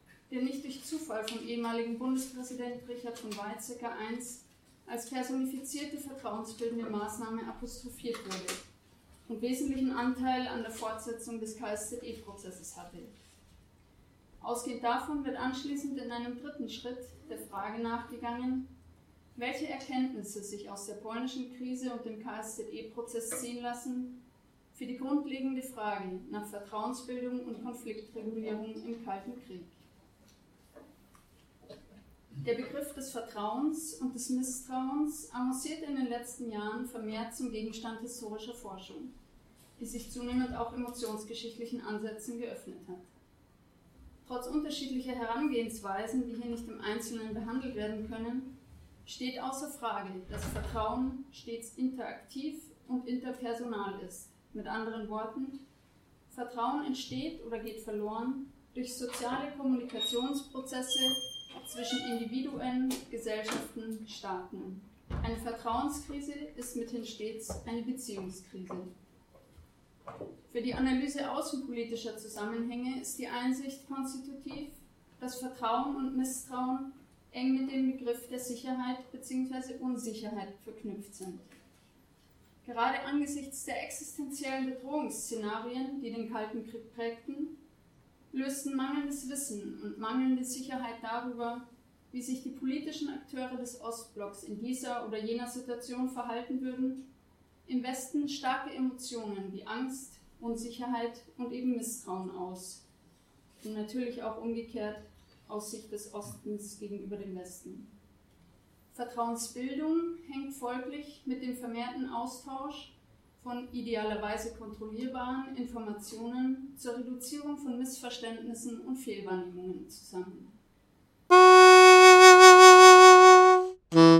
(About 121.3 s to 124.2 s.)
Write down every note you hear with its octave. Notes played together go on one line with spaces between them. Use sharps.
F#4
E3